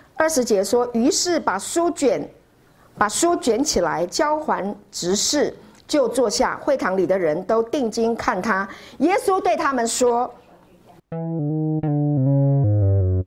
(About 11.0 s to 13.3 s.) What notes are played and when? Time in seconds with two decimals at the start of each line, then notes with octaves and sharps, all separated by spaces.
11.12 E3
11.39 D3
11.50 D#3
11.83 D#3
11.88 D3
12.17 C3
12.26 C#3
12.64 G#2
12.82 G2
13.01 F#2